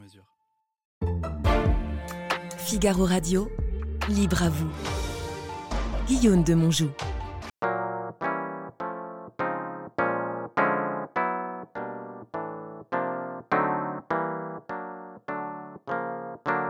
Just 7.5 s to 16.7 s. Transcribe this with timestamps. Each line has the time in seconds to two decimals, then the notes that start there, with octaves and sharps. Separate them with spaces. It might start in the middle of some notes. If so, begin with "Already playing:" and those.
7.62 A#2 F#3 A#3
8.21 E3 G3 A#3 C#4 E4
8.80 F3 A3 C#4 E4
9.39 C#3 F3 G#3 C4 D#4
9.98 A#2 F3 G#3 C#4
10.57 D3 F3 G#3 C#4 E4
11.16 F#3 B3 E4
11.75 B2 G3 A#3 D4
12.34 A2 E3 A3 D4
12.92 C3 F3 A#3 D4
13.52 D3 F#3 A3 C4 D#4
14.10 E3 G3 A#3
14.69 F#3 A#3 D4
15.28 D3 F#3 A3 D4
15.87 C#3 F3 A#3
16.46 D3 F#3 A#3 D4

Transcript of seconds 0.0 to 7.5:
mesure. Figaro Radio, libre à vous. Guillaume de Monjou.